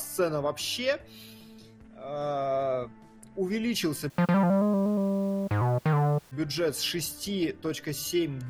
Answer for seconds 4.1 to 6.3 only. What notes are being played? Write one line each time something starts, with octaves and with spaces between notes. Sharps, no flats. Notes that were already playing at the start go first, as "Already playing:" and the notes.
F3
F3
G3
F3
G3
G#3
G3
G#3
G3
G#2
B2
D#3
D3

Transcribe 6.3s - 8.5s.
бюджет с 6.7